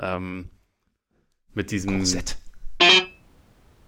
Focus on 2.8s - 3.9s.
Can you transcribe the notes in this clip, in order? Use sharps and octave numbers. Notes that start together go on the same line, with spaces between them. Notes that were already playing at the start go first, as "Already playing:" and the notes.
F3
F#3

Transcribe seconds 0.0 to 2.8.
ähm, mit diesem Korsett.